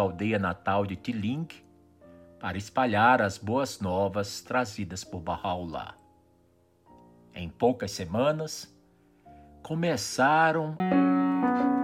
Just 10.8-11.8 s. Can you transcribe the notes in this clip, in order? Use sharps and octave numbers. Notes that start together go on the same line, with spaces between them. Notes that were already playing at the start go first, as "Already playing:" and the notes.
Already playing: F#3
C#4
B3
C#4